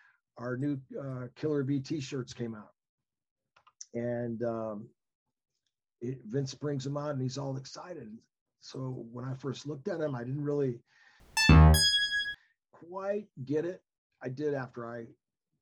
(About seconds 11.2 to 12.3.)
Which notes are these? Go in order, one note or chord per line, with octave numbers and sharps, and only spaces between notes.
A5
D#2
G#6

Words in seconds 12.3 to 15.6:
quite get it. I did after I